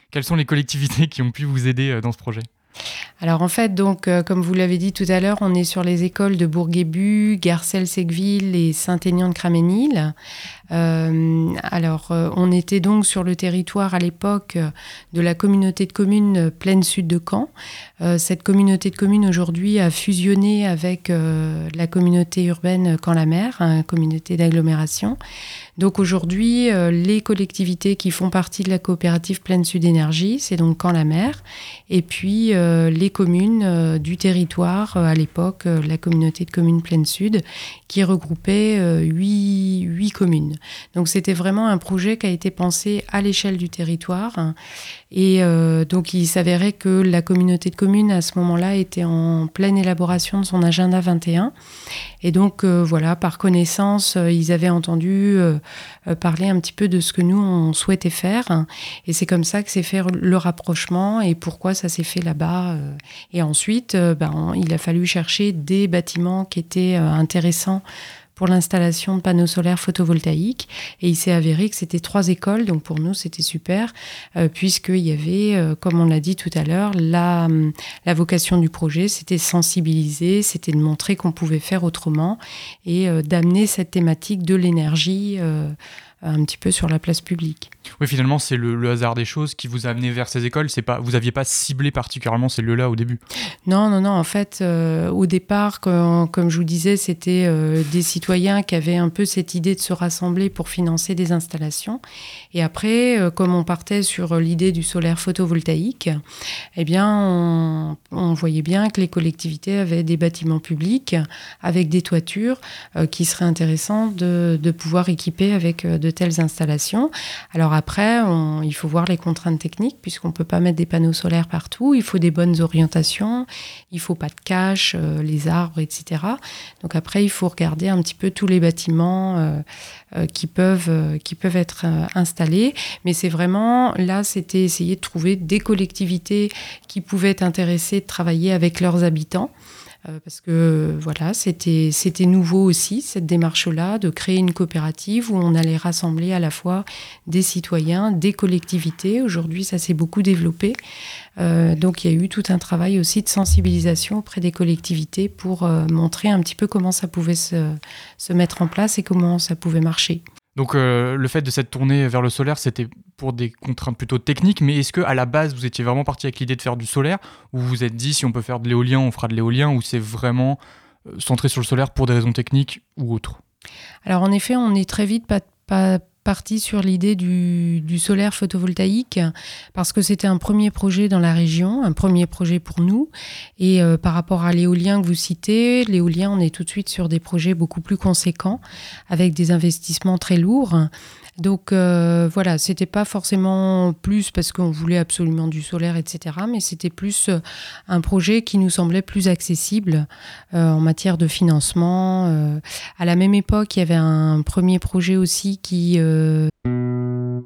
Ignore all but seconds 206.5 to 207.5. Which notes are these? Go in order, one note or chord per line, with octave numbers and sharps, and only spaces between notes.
B2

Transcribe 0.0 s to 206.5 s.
Quelles sont les collectivités qui ont pu vous aider euh, dans ce projet? Alors en fait, donc, euh, comme vous l'avez dit tout à l'heure, on est sur les écoles de Bourguébu, Garcelles-Segueville et Saint-Aignan-de-Craménil. Euh, alors, euh, on était donc sur le territoire à l'époque de la communauté de communes Pleine Sud de Caen. cette communauté de communes aujourd'hui a fusionné avec la communauté urbaine Caen-la-Mer, une communauté d'agglomération. Donc aujourd'hui, les collectivités qui font partie de la coopérative Pleine Sud Énergie, c'est donc Caen-la-Mer, et puis les communes euh, du territoire, euh, à l'époque la communauté de communes Pleine Sud, qui regroupait huit, huit communes. Donc c'était vraiment un projet qui a été pensé à l'échelle du territoire. Et donc il s'avérait que la communauté de communes à ce moment-là était en pleine élaboration de son agenda 21. Et donc voilà, par connaissance, ils avaient entendu parler un petit peu de ce que nous on souhaitait faire. Et c'est comme ça que s'est fait le rapprochement et pourquoi ça s'est fait là-bas va. et ensuite, ben, il a fallu chercher des bâtiments qui étaient intéressants pour l'installation de panneaux solaires photovoltaïques. Et il s'est avéré que c'était trois écoles, donc pour nous c'était super, euh, puisqu'il y avait, euh, comme on l'a dit tout à l'heure, la, la vocation du projet, c'était sensibiliser, c'était de montrer qu'on pouvait faire autrement et euh, d'amener cette thématique de l'énergie un petit peu sur la place publique. Oui, finalement, c'est le, hasard des choses qui vous a amené vers ces écoles. C'est pas, vous n'aviez pas ciblé particulièrement ces lieux-là au début. Non, non, non. En fait, euh, au départ, comme je vous disais, c'était euh, des citoyens qui avaient un peu cette idée de se rassembler pour financer des installations. Et après, euh, comme on partait sur l'idée du solaire photovoltaïque, eh bien, on, voyait bien que les collectivités avaient des bâtiments publics avec des toitures qui seraient intéressants de, pouvoir équiper avec de telles installations. Alors après, il faut voir les contraintes techniques, puisqu'on ne peut pas mettre des panneaux solaires partout. Il faut des bonnes orientations, il faut pas de cache, euh, les arbres, etc. Donc après, il faut regarder un petit peu tous les bâtiments euh, euh, qui, peuvent, qui peuvent être installés. Mais c'est vraiment, là, c'était essayer de trouver des collectivités qui pouvaient être intéressées de travailler avec leurs habitants. Euh, parce que voilà, c'était c'était nouveau aussi cette démarche-là de créer une coopérative où on allait rassembler à la fois des citoyens, des collectivités. Aujourd'hui, ça s'est beaucoup développé. Euh, donc, il y a eu tout un travail aussi de sensibilisation auprès des collectivités pour euh, montrer un petit peu comment ça pouvait se, se mettre en place et comment ça pouvait marcher. Donc euh, le fait de cette tournée vers le solaire, c'était pour des contraintes plutôt techniques, mais est-ce que à la base vous étiez vraiment parti avec l'idée de faire du solaire, ou vous vous êtes dit si on peut faire de l'éolien, on fera de l'éolien, ou c'est vraiment euh, centré sur le solaire pour des raisons techniques ou autres? Alors en effet, on est très vite pas, pas parti sur l'idée du, solaire photovoltaïque parce que c'était un premier projet dans la région, un premier projet pour nous. Et euh, par rapport à l'éolien que vous citez, l'éolien, on est tout de suite sur des projets beaucoup plus conséquents avec des investissements très lourds. Donc euh, voilà, c'était pas forcément plus parce qu'on voulait absolument du solaire, etc. Mais c'était plus euh, un projet qui nous semblait plus accessible euh, en matière de financement. Euh. à la même époque, il y avait un premier projet aussi qui